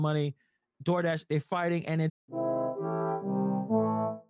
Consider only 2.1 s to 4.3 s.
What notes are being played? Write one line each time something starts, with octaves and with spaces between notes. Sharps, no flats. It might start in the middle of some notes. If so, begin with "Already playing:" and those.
C3 D#3 G#3 C4 E4
E3 A3 C#4 E4 G4
C3 D#3 G3
A2 E3 A3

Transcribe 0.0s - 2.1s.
money. DoorDash, they're fighting, and then